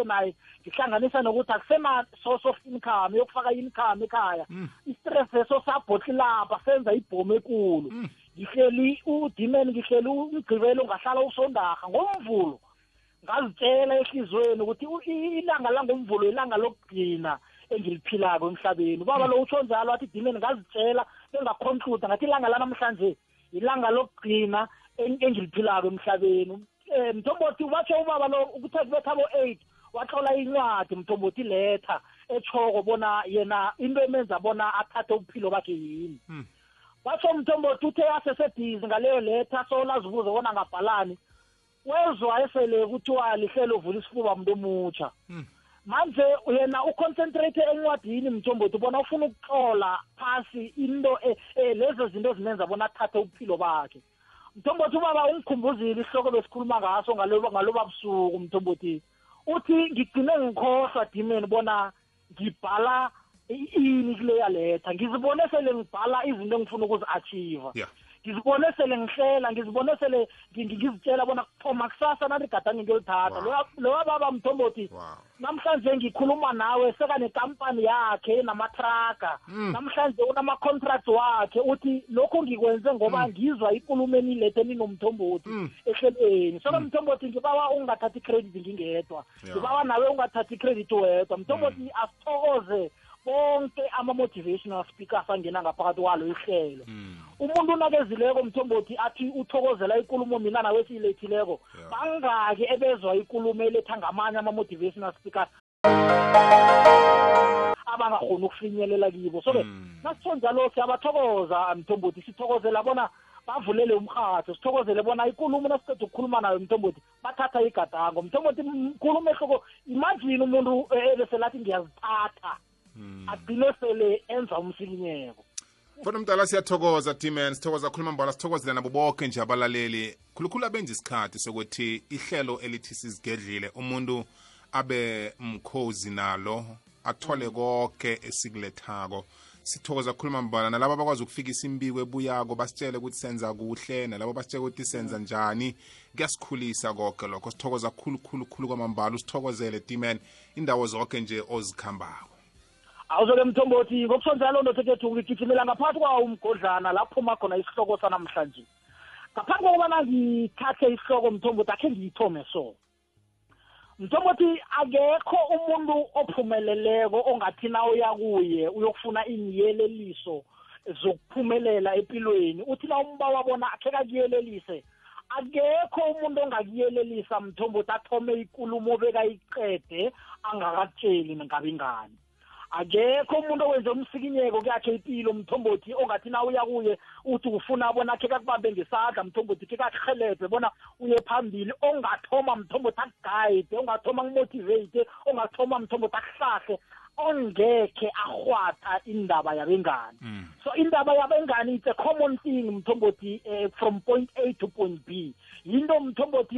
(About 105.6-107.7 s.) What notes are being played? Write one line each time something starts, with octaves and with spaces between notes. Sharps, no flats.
G#2 D#3 G#3 D#4 A#4 D#5
C5 F5
D#5 G#5
D#5 G#5
C5 F5
A#4 D#5
A#4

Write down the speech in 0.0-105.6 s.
naye ngihlanganisa nokuthi akusena-source of income yokufaka i-income ekhaya. I-stress leso sabhotlilapha senza ibhomu ekulu. Ngihleli udimeni ngihleli umgqibelo ungahlala usondarha ngomvulo. Ngazitshela ehliziyweni ukuthi ilanga langomvulo ilanga lokugcina engiliphilako emhlabeni. Ubaba lo utsho njalo wathi dimeni ngazitshela bengakhonhluda ngathi ilanga lanamhlanje ilanga lokugcina engiliphilako emhlabeni. Um mthombothi watsho ubaba lo ukuthi kubetha bo-eight watlola incwadi mthombothi letha etshoko bona yena into emenza bona athathe ubuphilo bakhe yini. Watsho mthombothi uthe asesebhizi ngaleyo letha solazibuze bona ngabhalani. Wezwa esele kuthiwa lihlelo uvula isifuba muntu omutsha manje yena uconcentrate encwadini mthombothi bona ufuna ukuxola phasi into lezo zinto zimenza bona athathe ubuphilo bakhe. Mthombothi ubaba ungikhumbuzile isihloko besikhuluma ngaso ngaloba busuku mthombothi. Uthi ngigcine ngikhohlwa dimeni bona ngibhala ini kuleya letha. Ngizibone sele ngibhala izinto engifuna ukuzi-achieva yeah. Ngizibone sele ngihlela ngizibone sele ngizitshela bona kuthoma kusasa naligadange ngiyolithatha Wow. loya baba mthombothi wow. namhlanje ngikhuluma nawe sekanekampani yakhe namatraga Mm. namhlanje unama-contract wakhe uthi lokhu ngikwenze ngoba ngizwa ikulumo enilethe ninomthombothi Mm. ehlelweni. Soko mthombothi ngibawa ungathathi icredit ngingedwa. Yeah. ngibawa nawe ungathathi icredit wedwa. Mthombothi asithokoze bonke ama-motivational speakers angena ngaphakathi kwalo ihlelo Mm. umuntu unakezileko mthombothi athi uthokozela ikulumo mina nawe esiyilethileko Yeah. bangaki ebezwa ikulumo eletha ngamanye ama-motivational speakers